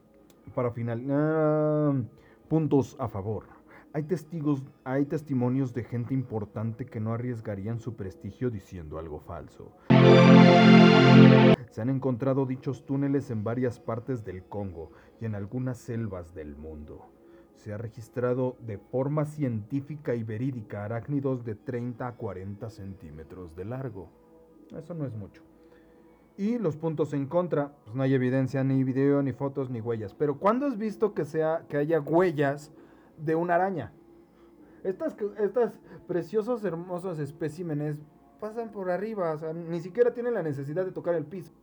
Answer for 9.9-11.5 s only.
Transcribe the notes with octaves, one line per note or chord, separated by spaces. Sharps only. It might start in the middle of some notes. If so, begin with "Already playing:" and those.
Already playing: C3 F3 A3
D6
F5